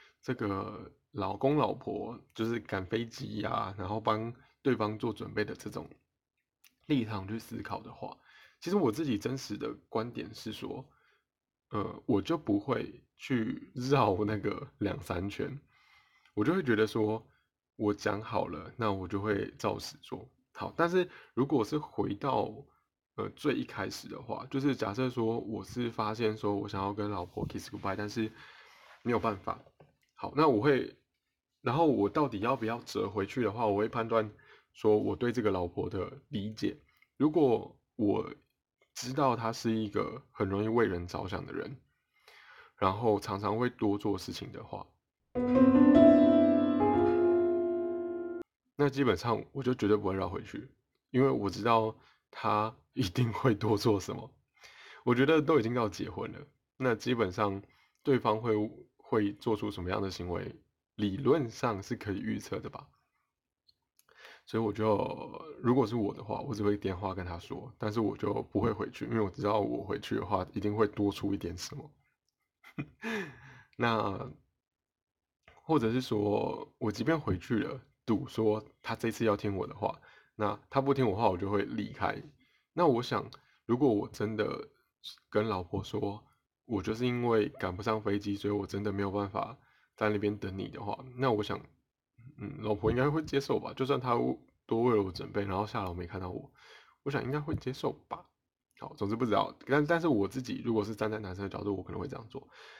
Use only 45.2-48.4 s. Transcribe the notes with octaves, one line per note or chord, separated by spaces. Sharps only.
B3
C4
D4
E4
G#4
F4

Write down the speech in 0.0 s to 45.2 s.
这个老公老婆就是赶飞机呀，然后帮对方做准备的这种立场去思考的话，其实我自己真实的观点是说，呃，我就不会去绕那个两三圈，我就会觉得说，我讲好了，那我就会照实做好。但是如果是回到 呃最一开始的话，就是假设说我是发现说我想要跟老婆 kiss goodbye，但是 没有办法。好，那我会，然后我到底要不要折回去的话，我会判断说我对这个老婆的理解。如果我知道他是一个很容易为人着想的人，然后常常会多做事情的话，